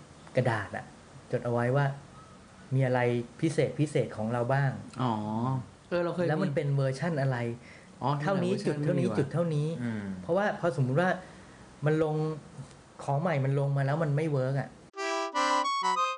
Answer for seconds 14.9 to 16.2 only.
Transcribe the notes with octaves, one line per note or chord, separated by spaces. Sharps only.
E4 G4
C4 D4 B5
C#6
F#3 B5
C5 D#6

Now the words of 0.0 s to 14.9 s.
กระดาษอะจดเอาไว้ว่ามีอะไรพิเศษพิเศษของเราบ้างอ๋อเออเราเคยแล้วมันเป็นเวอร์ชั่นอะไรอ๋อ เวอร์ชันเท่านี้จุดเท่านี้ไม่มีว่ะจุดเท่านี้อืมเพราะว่าพอสมมุติว่ามันลง ของใหม่มันลงมาแล้วมันไม่ work อะ